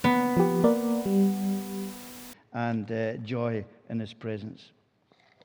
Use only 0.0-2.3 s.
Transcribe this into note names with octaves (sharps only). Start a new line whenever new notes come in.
B3
F3 G4
A#3 A#4 D5
G3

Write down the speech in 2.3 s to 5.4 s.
and uh, joy in His presence.